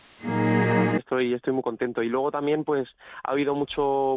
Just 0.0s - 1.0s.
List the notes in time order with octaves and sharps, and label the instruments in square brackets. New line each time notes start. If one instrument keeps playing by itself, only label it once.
[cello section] A#2 F#3 A#3 D#4 G#4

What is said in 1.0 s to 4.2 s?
estoy, estoy muy contento. Y luego también pues ha habido mucho,